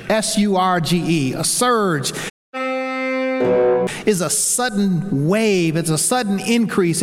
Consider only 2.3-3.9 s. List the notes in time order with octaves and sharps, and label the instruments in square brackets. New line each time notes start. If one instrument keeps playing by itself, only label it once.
[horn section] C4
[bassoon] B2 [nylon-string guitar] F#3 B4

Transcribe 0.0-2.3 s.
S U R G E. A surge